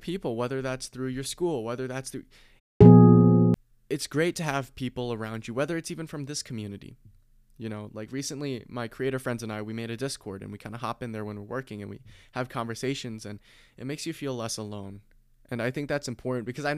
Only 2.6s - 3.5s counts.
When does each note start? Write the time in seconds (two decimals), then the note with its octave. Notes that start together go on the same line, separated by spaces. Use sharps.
2.81 A#2 F3 B3 G#4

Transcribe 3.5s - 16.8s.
It's great to have people around you, whether it's even from this community. You know, like recently, my creator friends and I, we made a Discord and we kind of hop in there when we're working and we have conversations and it makes you feel less alone. And I think that's important because i've